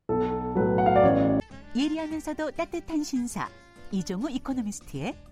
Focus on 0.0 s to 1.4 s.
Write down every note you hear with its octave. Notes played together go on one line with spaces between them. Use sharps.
B1 A4
A2 F#3 B4
F#5
F5
D5
A1 C#5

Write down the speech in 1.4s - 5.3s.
예리하면서도 따뜻한 신사 이종우 이코노미스트의